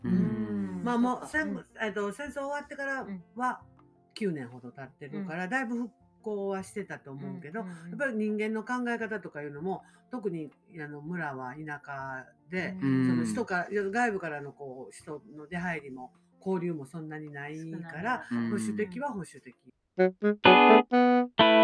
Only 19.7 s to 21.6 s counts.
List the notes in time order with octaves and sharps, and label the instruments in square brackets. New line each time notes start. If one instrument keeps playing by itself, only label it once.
[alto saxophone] F#3
G#3
[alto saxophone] F#3 [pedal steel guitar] B3 D4 G#4 B4
[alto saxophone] A3
B3
[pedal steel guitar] A3 E4 B4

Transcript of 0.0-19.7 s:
うん。まあもう戦,、えっと戦争終わってからは 9年ほど経ってるから、だいぶ復興はしてたと思うけど、んんん。やっぱり人間の考え方とかいうのも特にあの村は田舎で、うん。その人から外部からのこう人の出入りも交流もそんなにないから、うん。保守的は保守的